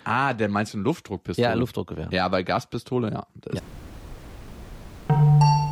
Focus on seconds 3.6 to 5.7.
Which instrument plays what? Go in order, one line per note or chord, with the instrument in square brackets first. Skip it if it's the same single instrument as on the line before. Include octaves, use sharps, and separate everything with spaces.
[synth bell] D3
A5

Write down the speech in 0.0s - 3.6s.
Ah, der meinst du eine Luftdruckpistole? Ja, Luftdruckgewehr. Ja, bei Gaspistole, ja, das Ja.